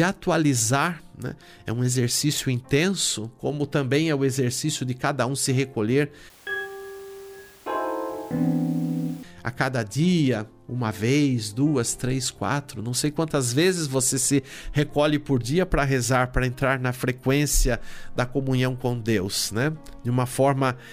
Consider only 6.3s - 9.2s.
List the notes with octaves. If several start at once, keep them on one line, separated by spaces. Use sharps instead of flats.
G4 G#6
D#4 E4 F#4 A4 C5 G#5
E3 B3 C4 D4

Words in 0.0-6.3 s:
atualizar. Né? É um exercício intenso, como também é o exercício de cada um se recolher